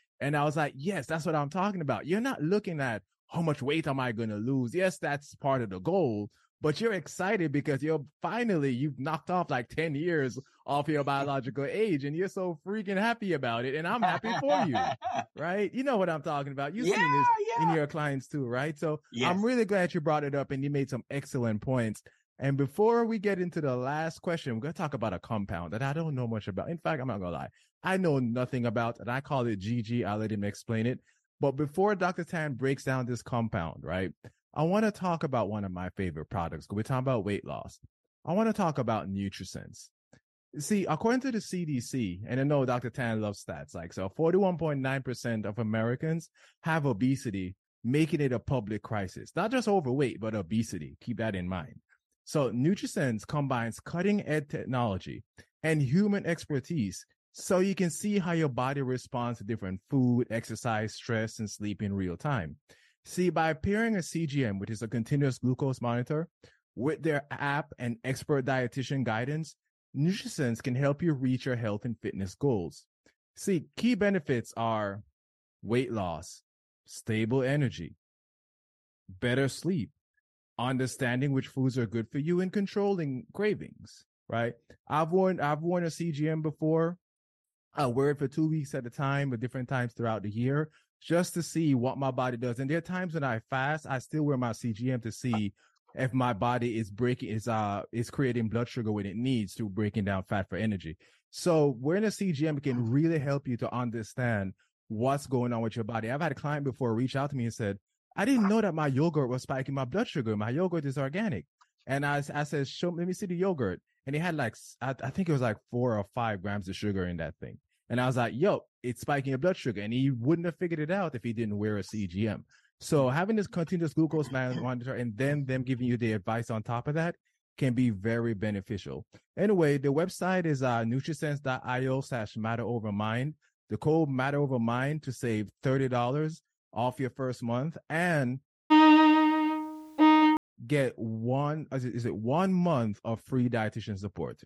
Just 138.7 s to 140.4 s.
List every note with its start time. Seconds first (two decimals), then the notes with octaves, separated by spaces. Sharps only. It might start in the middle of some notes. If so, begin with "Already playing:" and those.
Already playing: D#4
139.99 D#4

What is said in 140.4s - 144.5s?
get one, is it one month of free dietitian support?